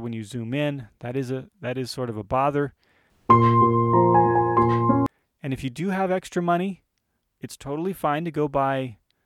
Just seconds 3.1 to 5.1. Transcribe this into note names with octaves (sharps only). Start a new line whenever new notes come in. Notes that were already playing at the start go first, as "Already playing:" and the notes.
A#2 C6
A#2
F3 A#5
G#5
F3
G#5
A#2 C6
C#4